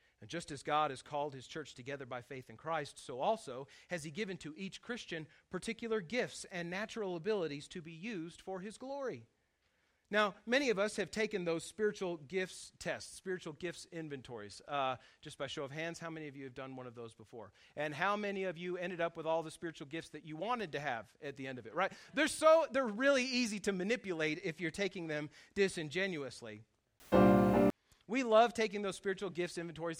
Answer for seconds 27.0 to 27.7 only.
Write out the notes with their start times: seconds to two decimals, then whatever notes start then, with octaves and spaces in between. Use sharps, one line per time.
27.12 C2 A#2 G3 D4 F4 C5
27.53 A#2 G3 D4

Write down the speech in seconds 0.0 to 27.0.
And just as God has called his church together by faith in Christ, so also has he given to each Christian particular gifts and natural abilities to be used for his glory. Now, many of us have taken those spiritual gifts tests, spiritual gifts inventories. Uh, just by show of hands, how many of you have done one of those before? And how many of you ended up with all the spiritual gifts that you wanted to have at the end of it, right? They're so they're really easy to manipulate if you're taking them disingenuously.